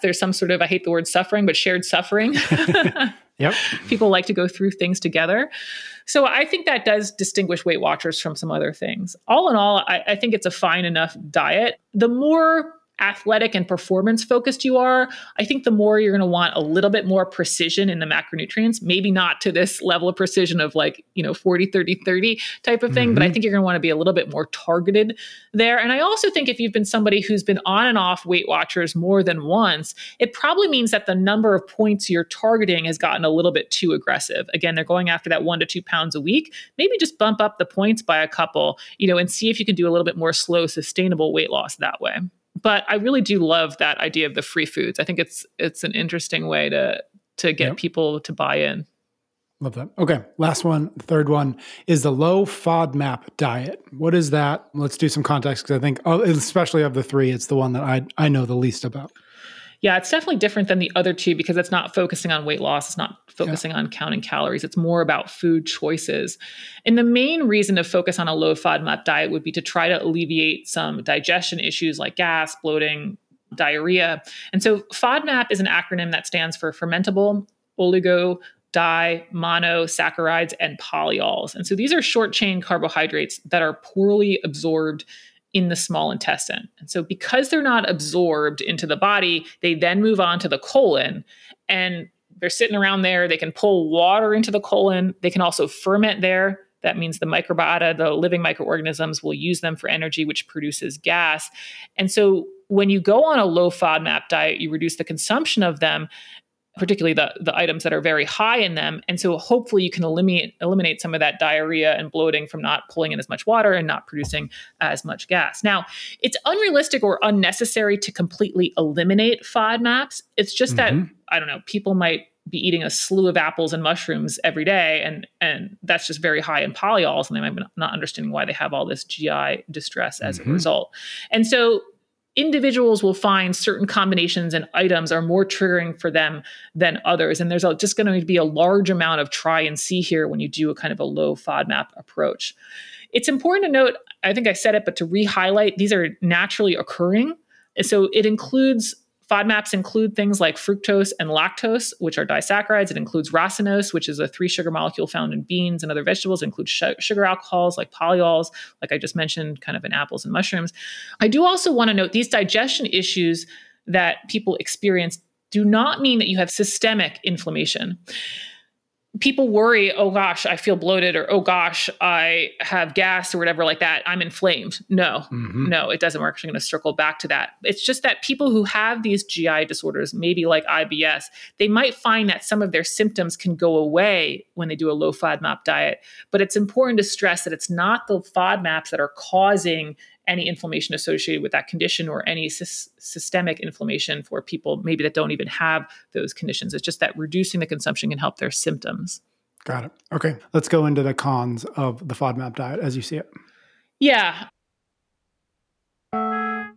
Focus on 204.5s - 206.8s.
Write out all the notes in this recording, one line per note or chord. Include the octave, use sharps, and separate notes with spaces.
A3 E5 F#5
G#4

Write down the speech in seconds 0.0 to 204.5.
There's some sort of, I hate the word suffering, but shared suffering. yep. People like to go through things together. So I think that does distinguish Weight Watchers from some other things. All in all, I, I think it's a fine enough diet. The more athletic and performance focused you are, I think the more you're going to want a little bit more precision in the macronutrients, maybe not to this level of precision of like, you know, 40, 30, 30 type of thing, mm-hmm. but I mm-hmm. think you're going to want to be a little bit more targeted there. And I also think if you've been somebody who's been on and off Weight Watchers more than once, it probably means that the number of points you're targeting has gotten a little bit too aggressive. Again, they're going after that one to two pounds a week. Maybe just bump up the points by a couple, you know, and see if you can do a little bit more slow, sustainable weight loss that way but I really do love that idea of the free foods. I think it's it's an interesting way to to get yep. people to buy in. Love that. Okay, last one, third one is the low FODMAP diet. What is that? Let's do some context because I think, oh, especially of the three, it's the one that I I know the least about. Yeah, it's definitely different than the other two because it's not focusing on weight loss. It's not focusing yeah. on counting calories. It's more about food choices. And the main reason to focus on a low FODMAP diet would be to try to alleviate some digestion issues like gas, bloating, diarrhea. And so FODMAP is an acronym that stands for fermentable, oligo, di, monosaccharides, and polyols. And so these are short chain carbohydrates that are poorly absorbed in the small intestine. And so, because they're not absorbed into the body, they then move on to the colon and they're sitting around there. They can pull water into the colon. They can also ferment there. That means the microbiota, the living microorganisms, will use them for energy, which produces gas. And so, when you go on a low FODMAP diet, you reduce the consumption of them particularly the, the items that are very high in them. And so hopefully you can eliminate eliminate some of that diarrhea and bloating from not pulling in as much water and not producing as much gas. Now, it's unrealistic or unnecessary to completely eliminate FODMAPs. It's just mm-hmm. that I don't know, people might be eating a slew of apples and mushrooms every day and and that's just very high in polyols and they might be not understanding why they have all this GI distress as mm-hmm. a result. And so individuals will find certain combinations and items are more triggering for them than others. And there's a, just going to be a large amount of try and see here when you do a kind of a low FODMAP approach. It's important to note, I think I said it, but to re highlight, these are naturally occurring. So it includes FODMAPs include things like fructose and lactose, which are disaccharides. It includes raffinose, which is a three sugar molecule found in beans and other vegetables. It includes sh- sugar alcohols like polyols, like I just mentioned, kind of in apples and mushrooms. I do also want to note these digestion issues that people experience do not mean that you have systemic inflammation people worry, oh gosh, I feel bloated, or oh gosh, I have gas, or whatever like that. I'm inflamed. No, mm-hmm. no, it doesn't work. I'm going to circle back to that. It's just that people who have these GI disorders, maybe like IBS, they might find that some of their symptoms can go away when they do a low FODMAP diet. But it's important to stress that it's not the FODMAPs that are causing any inflammation associated with that condition or any sy- systemic inflammation for people maybe that don't even have those conditions. It's just that reducing the consumption can help their symptoms. Got it. Okay. Let's go into the cons of the FODMAP diet as you see it. Yeah.